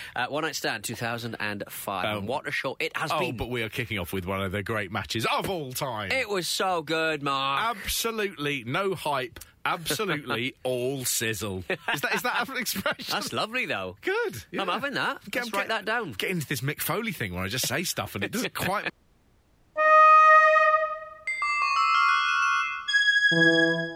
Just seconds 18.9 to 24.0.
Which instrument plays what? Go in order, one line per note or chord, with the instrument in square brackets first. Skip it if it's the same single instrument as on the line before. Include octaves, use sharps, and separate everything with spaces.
[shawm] D#5
[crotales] C7
D6
C#6
E6
F6
F#6
E7
E7
[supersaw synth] G#6
[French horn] E3